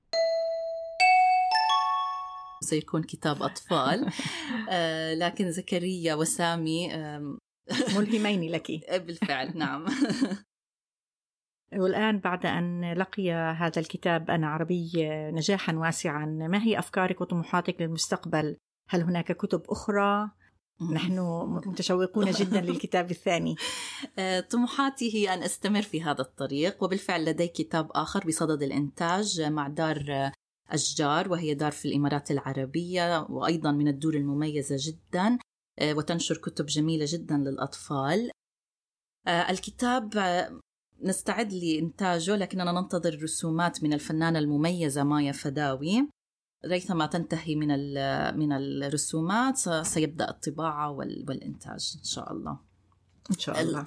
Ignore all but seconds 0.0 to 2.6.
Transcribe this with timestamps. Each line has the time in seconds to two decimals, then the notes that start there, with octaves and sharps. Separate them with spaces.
0.13 E5
1.00 F#5 E7
1.51 A5 A6
1.69 C#6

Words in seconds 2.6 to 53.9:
سيكون كتاب أطفال آه لكن زكريا وسامي آه ملهمين لك بالفعل نعم والآن بعد أن لقي هذا الكتاب أنا عربي نجاحا واسعا ما هي أفكارك وطموحاتك للمستقبل؟ هل هناك كتب أخرى نحن متشوقون جدا للكتاب الثاني. آه، طموحاتي هي أن أستمر في هذا الطريق وبالفعل لدي كتاب آخر بصدد الإنتاج مع دار أشجار وهي دار في الإمارات العربية وأيضا من الدور المميزة جدا آه، وتنشر كتب جميلة جدا للأطفال. آه، الكتاب نستعد لإنتاجه لكننا ننتظر رسومات من الفنانة المميزة مايا فداوي. ريثما تنتهي من من الرسومات سيبدأ الطباعة والإنتاج إن شاء الله. إن شاء الله.